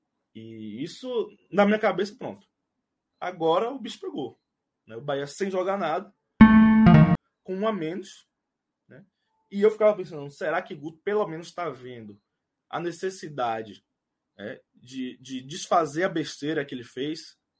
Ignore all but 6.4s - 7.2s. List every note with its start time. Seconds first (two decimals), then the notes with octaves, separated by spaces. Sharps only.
6.41 A3
6.86 F3
6.94 D#3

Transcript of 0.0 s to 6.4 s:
E isso, na minha cabeça, pronto. Agora o bicho pegou. Né? O Bahia sem jogar nada,